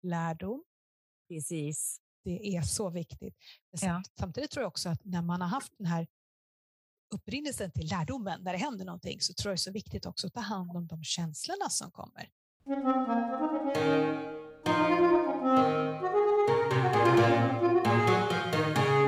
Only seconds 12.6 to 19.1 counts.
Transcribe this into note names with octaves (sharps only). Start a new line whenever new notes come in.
C#4
C4
A#3
C4
D#4
C#4
C#4
D#3
F3 D#4
D#4
F4
F4
D#4
C#4
C4
D#3
F#4
G#4
G#4
G#4
C#3 A#4
A#4
C3
F#4
A#2 G#4
C3 F4
A#2 F4
C#4
C4
F4
F#4
A#2 G#4
F#3
F3
D#3
C#3 G#4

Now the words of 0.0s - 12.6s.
Lärdom. Precis. Det är så viktigt. Ja. Samtidigt tror jag också att när man har haft den här upprinnelsen till lärdomen, när det händer någonting, så tror jag det är så viktigt också att ta hand om de känslorna som kommer.